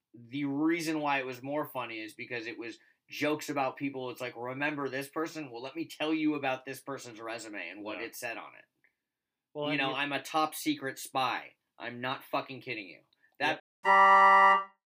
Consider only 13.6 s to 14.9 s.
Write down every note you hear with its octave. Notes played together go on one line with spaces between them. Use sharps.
G3 A#5 B5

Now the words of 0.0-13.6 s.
the reason why it was more funny is because it was jokes about people. It's like, remember this person? Well, let me tell you about this person's resume and what Yeah. it said on it. Well, you I know, I'm a top secret spy. I'm not fucking kidding you. That Yep.